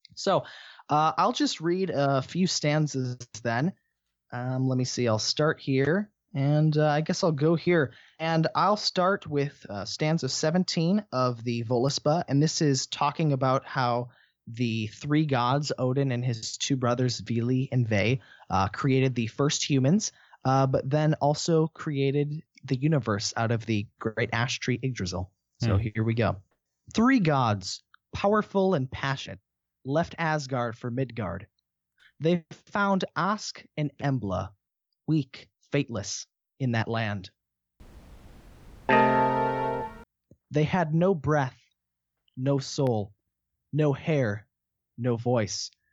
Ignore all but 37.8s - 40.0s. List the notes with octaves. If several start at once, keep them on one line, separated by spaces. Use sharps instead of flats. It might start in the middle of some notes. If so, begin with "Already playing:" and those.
C3 A3 A#4 D#5 A5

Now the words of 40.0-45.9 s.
They had no breath, no soul, no hair, no voice.